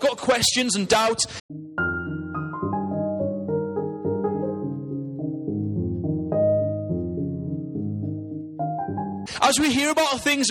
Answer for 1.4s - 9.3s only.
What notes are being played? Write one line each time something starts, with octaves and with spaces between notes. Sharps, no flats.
D#3
F2 F6
D#3
D#3 D#6
C6
G2
G#5
D#3 D#5
G2 C#5
D#3 A#4
D#3 G#4
G2 A#4
G#4
D#3
C5
C#3
C#3
D#3
G#2
F2
D#3
G#2 D#5
D#3
F2
C#3
D#3
G#2
D#3
D#3
D#3 F5
G5
G2
G#5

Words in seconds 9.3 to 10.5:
as we hear about things